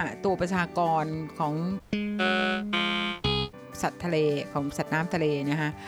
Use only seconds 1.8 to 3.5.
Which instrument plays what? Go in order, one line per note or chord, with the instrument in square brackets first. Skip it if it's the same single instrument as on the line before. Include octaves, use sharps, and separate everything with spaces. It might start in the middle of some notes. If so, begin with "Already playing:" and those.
[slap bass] G#3
[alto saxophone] F#3
F3
[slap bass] C2 [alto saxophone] G#4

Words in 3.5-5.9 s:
สัตว์ทะเลของสัตว์น้ำทะเลนะคะ